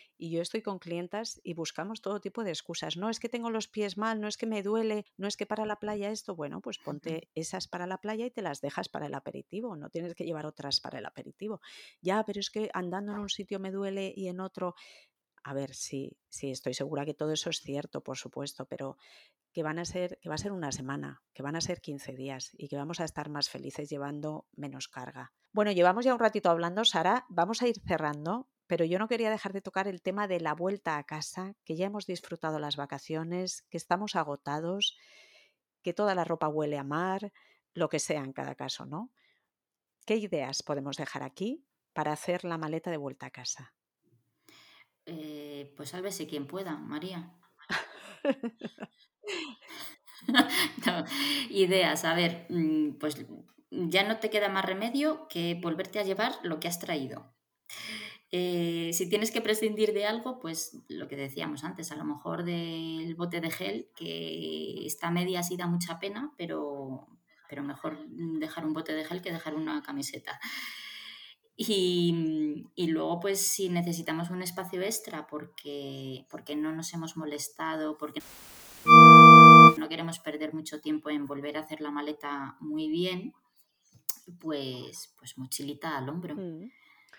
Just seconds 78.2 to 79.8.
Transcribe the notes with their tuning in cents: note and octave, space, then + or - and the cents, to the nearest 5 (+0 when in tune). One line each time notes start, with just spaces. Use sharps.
E3 -15 A#3 +5 D6 +0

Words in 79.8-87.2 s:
no queremos perder mucho tiempo en volver a hacer la maleta muy bien, pues, pues mochilita al hombro. Mm.